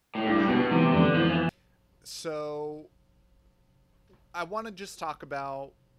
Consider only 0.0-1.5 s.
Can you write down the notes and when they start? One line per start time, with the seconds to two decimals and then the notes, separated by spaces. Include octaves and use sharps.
0.15 A2
0.27 G2 E4
0.48 B2 B3
0.71 C3 E3
0.93 F2 D3
1.14 F3 E4
1.29 E3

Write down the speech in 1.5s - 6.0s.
So I want to just talk about